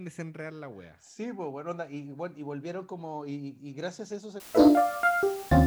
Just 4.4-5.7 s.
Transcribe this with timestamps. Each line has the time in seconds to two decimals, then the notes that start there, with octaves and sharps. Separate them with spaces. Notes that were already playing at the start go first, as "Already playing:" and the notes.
4.55 D4 D#4 F4 A4 B4 E5
4.75 D5 F5
5.03 F5
5.23 G4
5.51 D#2 C4 C#4 F4 A6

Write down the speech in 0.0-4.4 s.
en desenredar la wea. Sí, pues bueno, onda, y, bueno, y volvieron como, y, y gracias a eso se